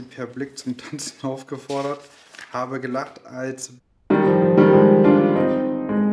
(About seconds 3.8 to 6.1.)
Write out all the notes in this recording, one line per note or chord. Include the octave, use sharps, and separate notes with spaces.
D#3 G3
F3
F3
D#3 G3
F3 G#3
D4 F4
C4 D#4
G#3